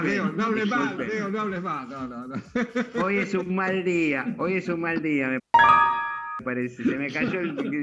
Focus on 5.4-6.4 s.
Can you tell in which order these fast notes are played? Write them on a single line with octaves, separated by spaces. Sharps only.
A#5 G#6 D6 D#6